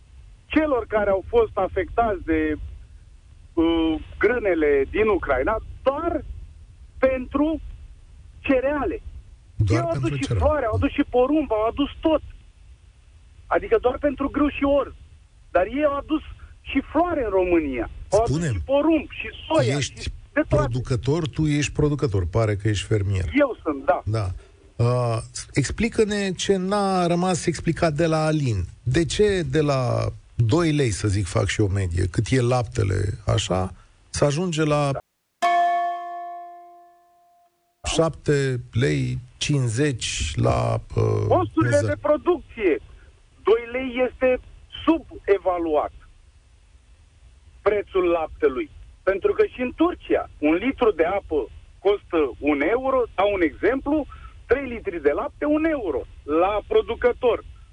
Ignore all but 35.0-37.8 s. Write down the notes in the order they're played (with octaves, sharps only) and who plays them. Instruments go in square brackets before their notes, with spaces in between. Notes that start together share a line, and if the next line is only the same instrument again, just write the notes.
[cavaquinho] F4 C#6